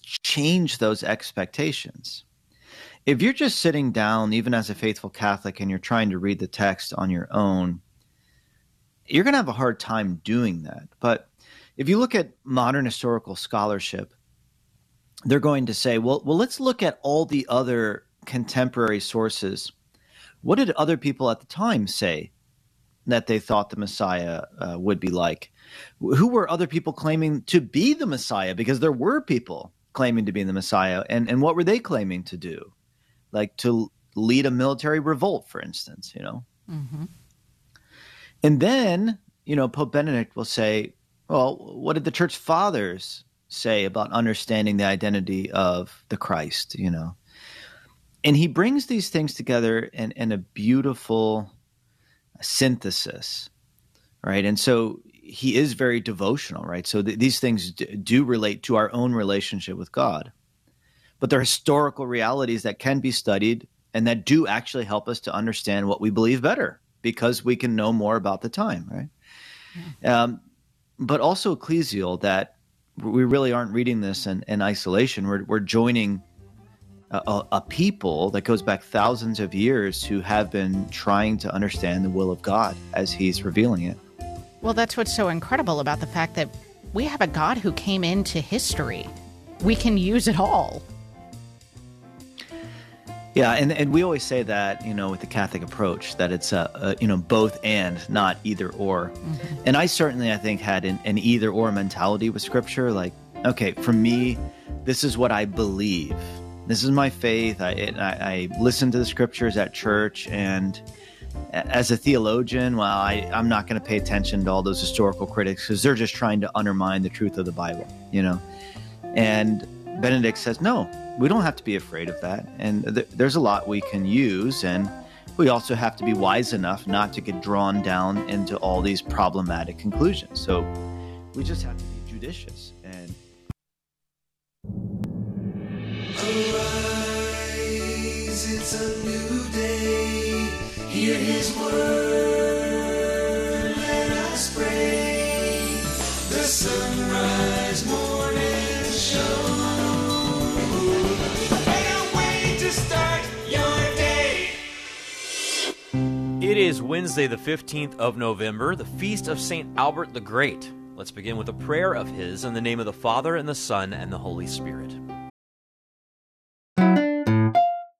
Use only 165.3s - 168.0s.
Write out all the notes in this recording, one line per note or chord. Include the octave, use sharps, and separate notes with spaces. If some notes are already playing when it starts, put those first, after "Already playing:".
F#3 E4
D4
A2
F5